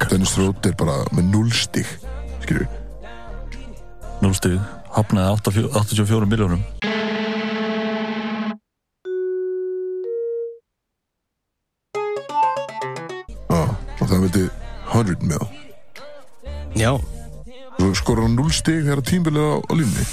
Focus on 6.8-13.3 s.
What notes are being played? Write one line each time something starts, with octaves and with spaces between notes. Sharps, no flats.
G#3 A3
F#4
A#4
G#4
C#5
D4
C5
C#5
A3
C3
E3
F#4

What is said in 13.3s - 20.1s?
Já, og það veitir 100 mil. já, skorur hann 0 stig þegar tímbilið á, á línni